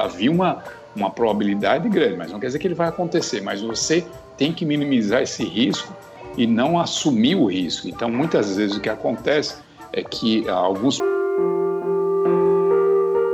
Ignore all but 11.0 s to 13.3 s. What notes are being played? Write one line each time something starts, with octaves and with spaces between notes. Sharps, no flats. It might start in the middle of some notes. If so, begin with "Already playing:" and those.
Already playing: F4 G4
F3
F3 G4
F3
A#4
A#4